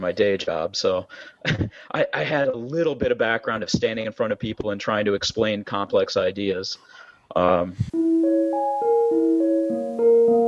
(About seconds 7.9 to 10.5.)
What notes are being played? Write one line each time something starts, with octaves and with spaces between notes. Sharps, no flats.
E4
C#5
G#5
A#4
E4
C#5
A#3
A#4
A#3